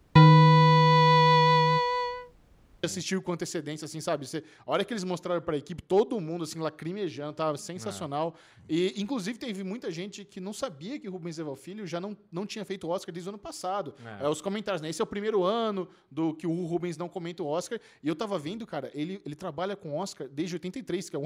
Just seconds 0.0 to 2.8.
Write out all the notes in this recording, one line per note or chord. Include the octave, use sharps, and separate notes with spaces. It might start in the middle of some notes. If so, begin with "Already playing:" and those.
D#3 B4